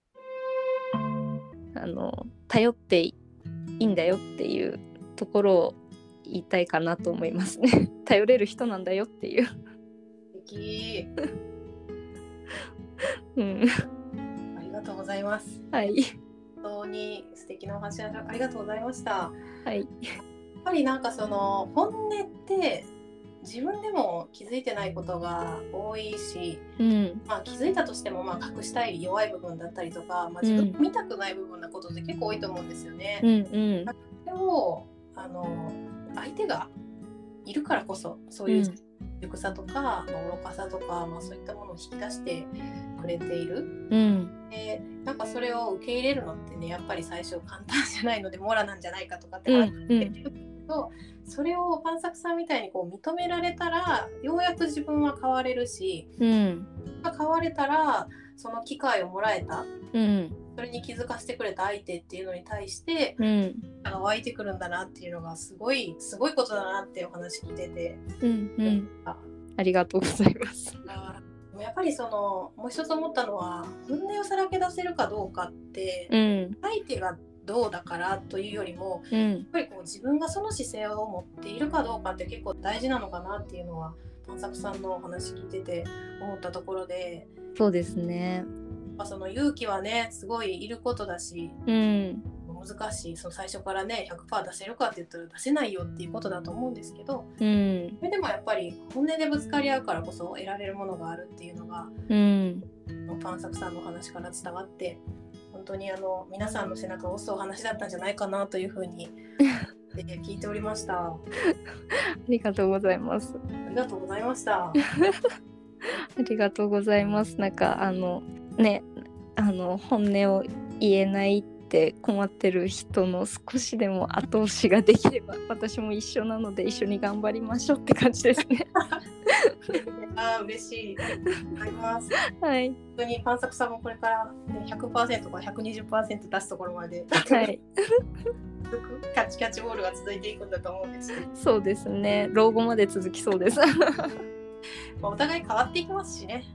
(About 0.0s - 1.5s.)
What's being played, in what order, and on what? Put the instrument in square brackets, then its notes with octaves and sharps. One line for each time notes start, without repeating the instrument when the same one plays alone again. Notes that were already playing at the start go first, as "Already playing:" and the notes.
[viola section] C5
[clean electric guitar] D2 A3 C6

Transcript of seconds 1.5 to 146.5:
あの頼っていいんだよっていうところを言いたいかなと思いますね。頼れる人なんだよっていう。素敵うん、ありがとうございます。はい。本当に素敵なお話ありがとうございました。はい。やっぱりなんかその本音って自分でも気づいてないことが多いし、うん。まあ、気づいたとしてもまあ隠したい弱い部分だったりとか、まあ、自分が見たくない部分なことって結構多いと思うんですよね。うんうん。でもあの相手がいるからこそそういう熟さとか、まあ、愚かさとか、まあ、そういったものを引き出してくれている。うん。でなんかそれを受け入れるのってねやっぱり最初簡単じゃないのでモラなんじゃないかとかってうん話してるけど、それをパンサクさんみたいにこう認められたらようやく自分は変われるしうん。変われたらその機会をもらえたうん。それに気づかせてくれた相手っていうのに対してうん。が湧いてくるんだなっていうのがすごいすごいことだなってお話聞いてて。うん。うん。あありがとうございます。やっぱりそのもう一つ思ったのは本音をさらけ出せるかどうかってうん。相手がどうだからというよりもうん。やっぱりこう自分がその姿勢を持っているかどうかって結構大事なのかなっていうのは探索さんのお話聞いてて思ったところで、そうですね。まあ、その勇気はねすごいいることだしうん。難しいその最初からね100%出せるかって言ったら出せないよっていうことだと思うんですけどうん。それでもやっぱり本音でぶつかり合うからこそ得られるものがあるっていうのがうん。パンサクさんのお話から伝わって本当にあの皆さんの背中を押すお話だったんじゃないかなというふうにえー聞いておりました。あありがとうございます。りがとうございました。ありがとうございます。なんかあのねあの本音を言えないって困ってる人の少しでも後押しができれば私も一緒なので一緒に頑張りましょうって感じですね。あー嬉しい。ありがとうございます。はい本当にパンサクさんもこれから、ね、100%から 120%出すところまで、はい キャッチキャッチボールが続いていくんだと思うんですそうですね老後まで続きそうです。まあ、お互い変わっていきますしね。